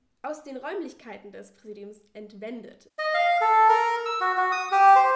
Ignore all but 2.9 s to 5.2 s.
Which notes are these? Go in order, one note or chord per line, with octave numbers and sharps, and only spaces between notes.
D#5
F5
A4
A#4
E6
F#4
F#4
D#6
G4
C5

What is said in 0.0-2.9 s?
aus den Räumlichkeiten des Präsidiums entwendet.